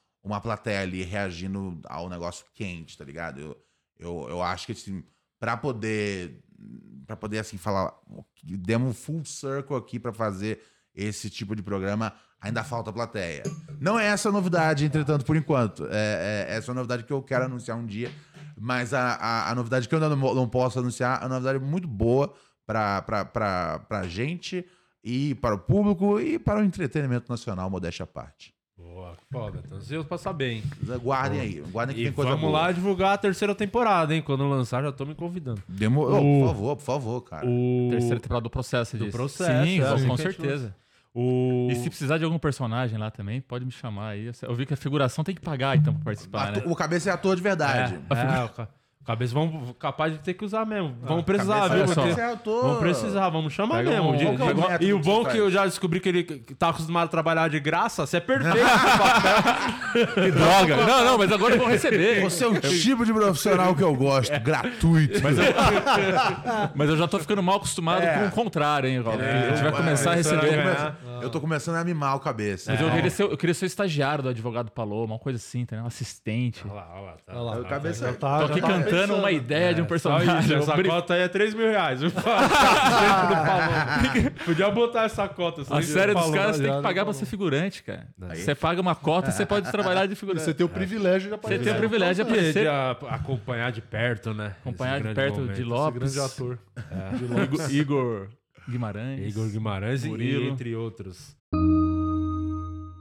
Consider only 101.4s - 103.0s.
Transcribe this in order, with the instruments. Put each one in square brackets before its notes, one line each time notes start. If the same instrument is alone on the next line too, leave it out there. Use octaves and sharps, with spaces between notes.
[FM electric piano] F2 D#4 D#6